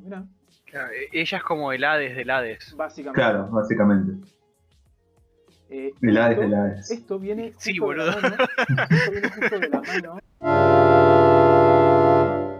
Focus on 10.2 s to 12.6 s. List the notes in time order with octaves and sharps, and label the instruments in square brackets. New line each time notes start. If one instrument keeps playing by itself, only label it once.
[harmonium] G2 C#3 D4 F4 E5 F5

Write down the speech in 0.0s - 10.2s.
Mirá, Claro, e- ella es como el Hades del Hades. básicamente. Claro, básicamente. Eh, El Hades esto- del Hades. Esto viene Sí, de boludo. la mano. Esto viene justo de la mano.